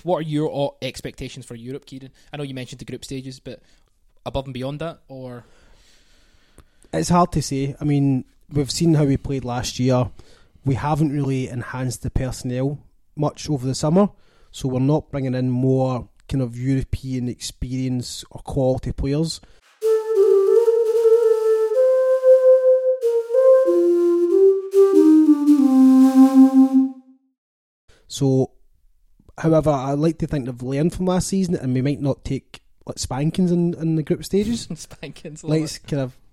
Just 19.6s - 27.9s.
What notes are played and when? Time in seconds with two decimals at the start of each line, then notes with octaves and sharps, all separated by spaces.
19.83 A4
20.15 G4
20.23 A4
20.31 G4
20.47 A4
20.56 A#4
20.66 A4
20.75 A#4
20.85 A4
20.95 A#4
21.04 A4
21.14 A#4
21.23 A4
21.74 C5
23.03 A#4
23.34 C5
23.67 F4
24.30 G4
24.73 G4
24.95 D#4
25.26 D4
25.47 D4
25.59 C4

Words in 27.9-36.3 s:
So However, I like to think they've learned from last season, and we might not take like spankings in, in the group stages. Spankings. Let's kind of